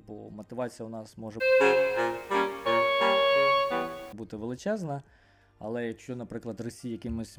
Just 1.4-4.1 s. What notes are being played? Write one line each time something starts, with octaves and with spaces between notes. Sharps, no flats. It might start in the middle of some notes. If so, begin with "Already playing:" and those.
Already playing: C5
C#3 F#3
A#2
G3 A#3 C#4
A#2 C#5
G3 A#3 C#4
C#3
E3 G3 B3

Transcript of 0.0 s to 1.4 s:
бо мотивація у нас може